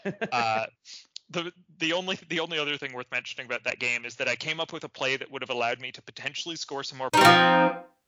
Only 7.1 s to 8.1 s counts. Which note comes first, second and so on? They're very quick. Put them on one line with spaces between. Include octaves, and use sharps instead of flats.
D#4 G3 C4 F3